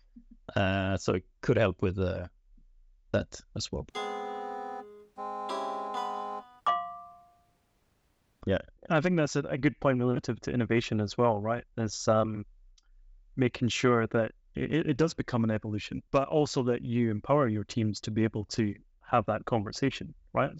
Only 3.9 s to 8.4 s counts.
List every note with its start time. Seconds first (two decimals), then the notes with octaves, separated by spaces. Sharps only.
3.95 G#3 B3 C4 G#4
5.17 G#3 C4
5.49 C#4 E4 G4
5.94 B3 B4
6.66 F5 C6 D6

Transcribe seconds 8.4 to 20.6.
Yeah, I think that's a, a, good point relative to innovation as well, right? Is um, making sure that it, it does become an evolution, but also that you empower your teams to be able to have that conversation, right?